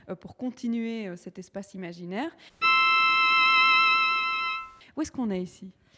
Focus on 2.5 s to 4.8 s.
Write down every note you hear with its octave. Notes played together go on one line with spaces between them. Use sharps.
C6 E6